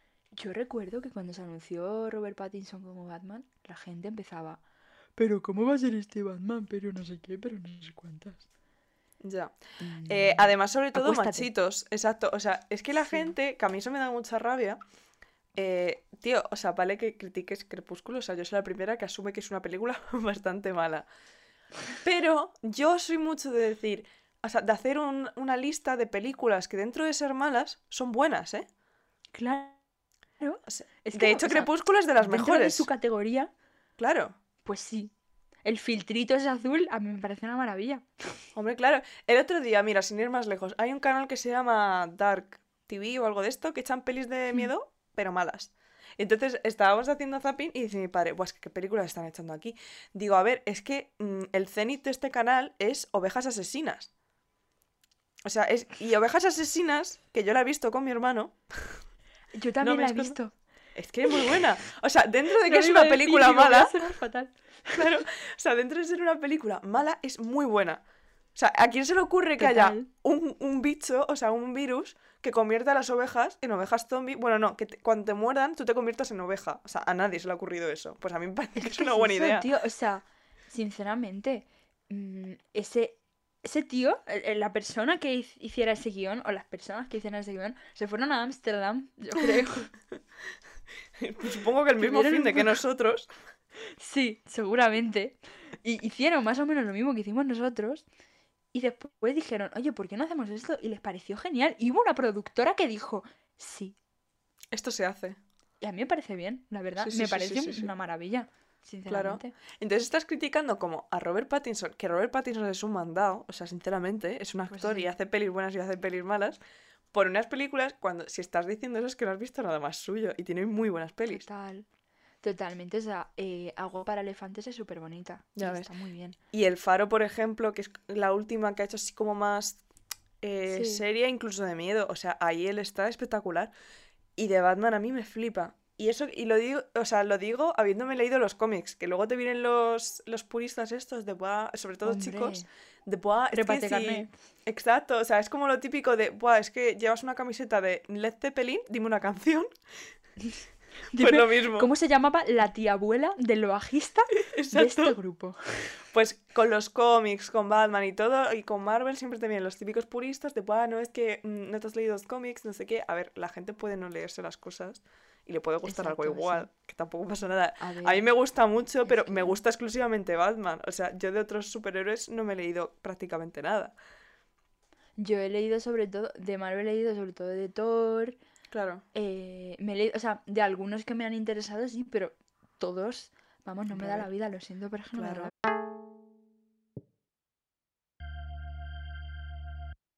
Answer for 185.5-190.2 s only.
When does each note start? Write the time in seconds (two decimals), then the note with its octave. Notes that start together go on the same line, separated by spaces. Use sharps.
185.64 A3 G#4
188.20 D2 F5 G6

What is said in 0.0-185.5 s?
yo recuerdo que cuando se anunció Robert Pattinson como Batman, la gente empezaba. Pero ¿cómo va a ser este Batman? Pero no sé qué, pero no sé cuántas. Ya. Mm, Eh, además, sobre todo Acuéstate. machitos, exacto. O sea, es que la Sí. gente, que a mí eso me da mucha rabia. eh, tío, o sea, vale que critiques Crepúsculo, o sea, yo soy la primera que asume que es una película bastante mala. Pero yo soy mucho de decir, o sea, de hacer un- una lista de películas que dentro de ser malas son buenas, ¿eh? Claro. O sea, Es de hecho, o sea, Crepúsculo es de las Dentro de mejores. su categoría, Claro. pues sí. El filtrito ese azul a mí me parece una maravilla. Hombre, claro. El otro día, mira, sin ir más lejos, hay un canal que se llama Dark TV o algo de esto, que echan pelis de miedo, pero malas. Entonces estábamos haciendo zapping y dice mi padre, pues qué películas están echando aquí. Digo, a ver, es que mm, el cenit de este canal es Ovejas Asesinas. O sea, es. Y Ovejas Asesinas, que yo la he visto con mi hermano, Yo también me la he visto. es que es muy buena. O sea, dentro de que No es una decir, película a mala, fatal. Claro, o sea, dentro de ser una película mala, es muy buena. O sea, ¿a quién se le ocurre que haya un, un bicho, o sea, un virus, que convierta a las ovejas en ovejas zombie? Bueno, no, que te- cuando te muerdan tú te conviertas en oveja. O sea, a nadie se le ha ocurrido eso. Pues a mí me parece que es ¿Qué una buena eso, idea. tío? O sea, sinceramente, mm, ese, ese tío, la persona que hiciera ese guion, o las personas que hicieran ese guion, se fueron a Ámsterdam, yo creo. Pues supongo que el mismo fin de que nosotros. sí, seguramente. Y hicieron más o menos lo mismo que hicimos nosotros. Y después dijeron, oye, ¿por qué no hacemos esto? Y les pareció genial. Y hubo una productora que dijo, sí. Esto se hace. Y a mí me parece bien, la verdad. Sí, sí, me sí, parece una maravilla, sinceramente. Entonces estás criticando como a Robert Pattinson, que Robert Pattinson es un mandado, o sea, sinceramente, es un Pues actor y hace pelis buenas y hace pelis malas, por unas películas cuando si estás diciendo eso es que no has visto nada más suyo y tiene muy buenas pelis. Total. Totalmente, o sea, eh, Agua para elefantes es súper bonita. Ya ves. Está muy bien. Y El Faro, por ejemplo, que es la última que ha hecho así como más eh, Sí. seria, incluso de miedo. O sea, ahí él está espectacular. Y de Batman a mí me flipa. Y eso, y lo digo, o sea, lo digo habiéndome leído los cómics, que luego te vienen los, los puristas estos de Buah, sobre todo Hombre. chicos, de Buah, es que. Exacto, o sea, es como lo típico de, Buah, es que llevas una camiseta de Led Zeppelin, dime una canción. Pues Dime, lo mismo. ¿Cómo se llamaba la tía abuela del bajista de este grupo? Pues con los cómics, con Batman y todo, y con Marvel siempre te vienen los típicos puristas de, bueno, es que mm, no te has leído los cómics, no sé qué. A ver, la gente puede no leerse las cosas y le puede gustar algo sí. igual, que tampoco pasa nada. A A mí me gusta mucho, pero me gusta exclusivamente Batman. O sea, yo de otros superhéroes no me he leído prácticamente nada. Yo he leído sobre todo, de Marvel he leído sobre todo de Thor, Claro. eh, me he leído, o sea, de algunos que me han interesado, sí, pero todos, vamos, no me da la vida, lo siento, pero es que no me da la